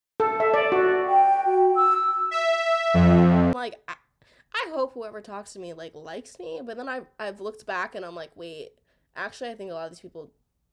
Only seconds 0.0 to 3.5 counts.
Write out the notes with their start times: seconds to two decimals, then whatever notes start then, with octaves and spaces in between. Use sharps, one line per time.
0.20 A4
0.40 E5
0.54 D5
0.72 F#4
1.06 G5
1.46 F#4
1.76 E6
2.31 E5
2.94 F2